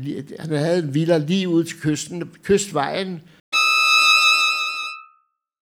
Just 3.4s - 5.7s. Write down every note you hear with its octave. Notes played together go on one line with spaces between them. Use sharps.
D#6 E6